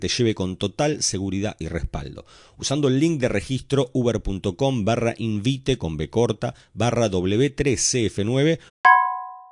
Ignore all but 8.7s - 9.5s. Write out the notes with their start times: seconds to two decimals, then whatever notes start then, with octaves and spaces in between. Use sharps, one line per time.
8.85 F#5 B5 C6 G#6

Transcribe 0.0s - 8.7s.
te lleve con total seguridad y respaldo. Usando el link de registro uber.com barra invite con B corta barra W3CF9,